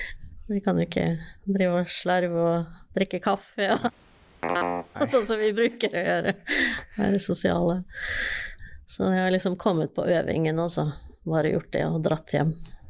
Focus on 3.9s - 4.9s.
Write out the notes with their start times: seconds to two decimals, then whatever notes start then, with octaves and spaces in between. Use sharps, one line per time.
4.43 E2
4.49 F2
4.55 F3
4.61 F2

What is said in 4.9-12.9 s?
sånn som vi bruker å gjøre. Være sosiale. Så jeg har liksom kommet på øvingen og så bare gjort det og dratt hjem.